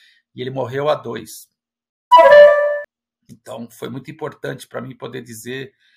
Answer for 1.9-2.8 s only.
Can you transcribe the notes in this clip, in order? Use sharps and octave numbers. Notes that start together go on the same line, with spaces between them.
B5
E5
C#5
D5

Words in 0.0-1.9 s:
e ele morreu há dois.